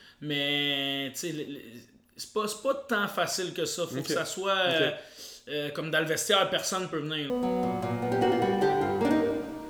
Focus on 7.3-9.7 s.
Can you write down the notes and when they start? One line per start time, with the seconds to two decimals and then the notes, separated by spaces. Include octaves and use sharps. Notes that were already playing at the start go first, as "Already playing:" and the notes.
Already playing: B3
7.43 F#3
7.63 A#2
7.82 A#2
8.02 B3
8.12 G4
8.21 A#3 F#4
8.32 F4
8.42 G3 F#4
8.61 D3 G4
8.81 G2 F4
9.01 A#3 D4
9.11 D#4